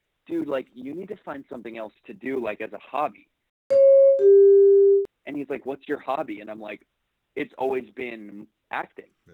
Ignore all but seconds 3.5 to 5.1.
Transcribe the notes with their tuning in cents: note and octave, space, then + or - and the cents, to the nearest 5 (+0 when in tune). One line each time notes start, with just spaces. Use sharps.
C#5 -30
G4 +20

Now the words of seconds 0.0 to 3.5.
"Dude, like, you need to find something else to do, like, as a hobby."